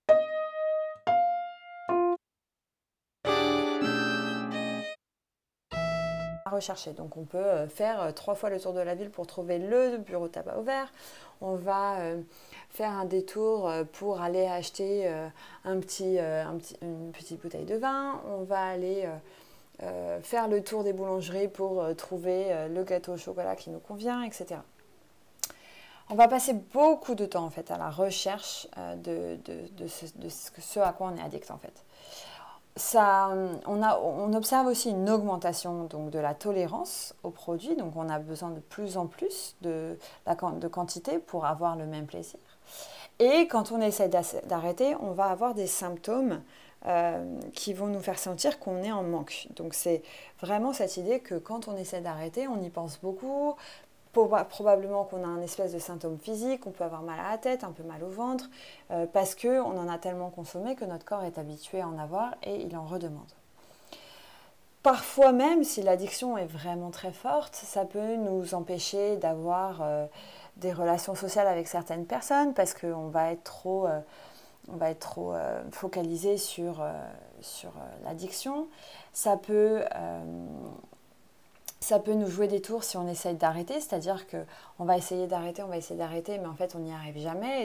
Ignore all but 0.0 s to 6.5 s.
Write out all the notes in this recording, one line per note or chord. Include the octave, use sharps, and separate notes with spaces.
D#5
F5
F4
E1 A2 D4 G4 G#4 D5 F#5 D6
B2 A3 C#4 E6 G6
D#5
A#1 E3 E5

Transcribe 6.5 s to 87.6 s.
rechercher. Donc on peut faire trois fois le tour de la ville pour trouver le bureau tabac ouvert, on va faire un détour pour aller acheter petit une petite bouteille de vin, on va aller euh, euh, faire le tour des boulangeries pour euh, trouver le gâteau au chocolat qui nous convient, etc. On va passer beaucoup de temps en fait à la recherche de, ce, à quoi on est addict en fait. A, on, observe aussi une augmentation donc, de la tolérance aux produits, donc on a besoin de plus en plus de, de quantité pour avoir le même plaisir. Et quand on essaie d'arrêter, on va avoir des symptômes euh, qui vont nous faire sentir qu'on est en manque. Donc c'est vraiment cette idée que quand on essaie d'arrêter, on y pense beaucoup. Probablement qu'on a un espèce de symptôme physique, on peut avoir mal à la tête, un peu mal au ventre, euh, parce qu'on en a tellement consommé que notre corps est habitué à en avoir et il en redemande. Parfois même, si l'addiction est vraiment très forte, ça peut nous empêcher d'avoir euh, des relations sociales avec certaines personnes parce qu'on va être trop, on va être trop euh, focalisé sur, sur l'addiction. Ça peut, ça peut nous jouer des tours si on essaye d'arrêter, c'est-à-dire qu'on va essayer d'arrêter, on va essayer d'arrêter, mais en fait on n'y arrive jamais.